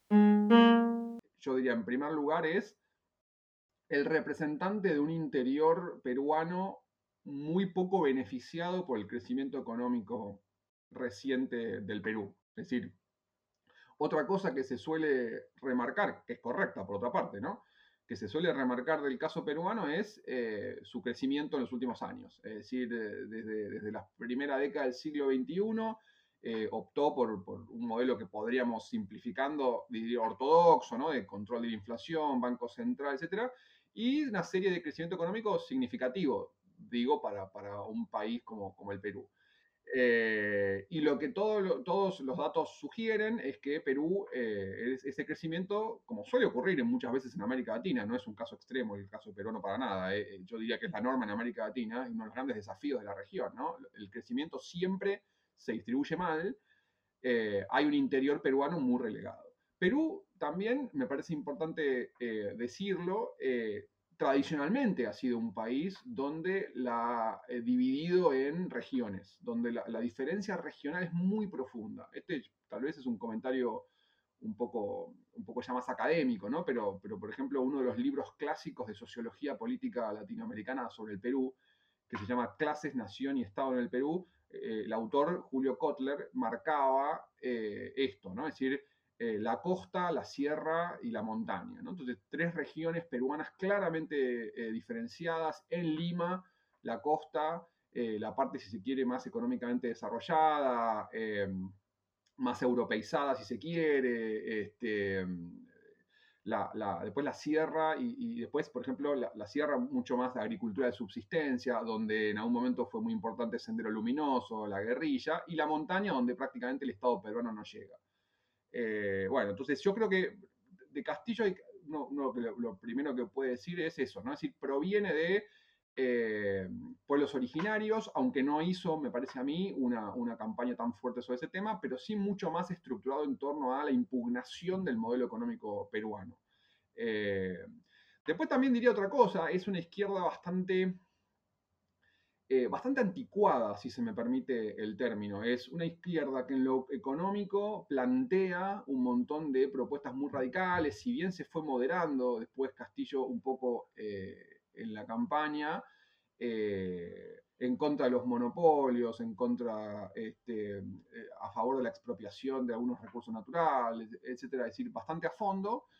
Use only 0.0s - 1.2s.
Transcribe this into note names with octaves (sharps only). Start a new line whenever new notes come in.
G#3
A#3